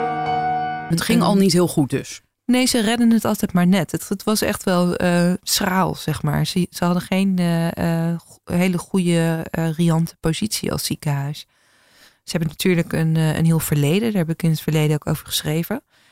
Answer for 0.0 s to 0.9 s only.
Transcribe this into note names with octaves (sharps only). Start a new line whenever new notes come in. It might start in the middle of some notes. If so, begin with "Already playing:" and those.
Already playing: D#3 A#3 F#5
F#5